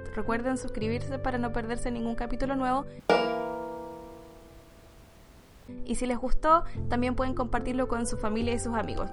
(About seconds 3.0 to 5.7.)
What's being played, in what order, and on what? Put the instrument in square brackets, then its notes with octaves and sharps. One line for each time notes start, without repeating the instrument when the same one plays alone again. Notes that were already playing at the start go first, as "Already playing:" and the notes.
[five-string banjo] E3 A#3 A#4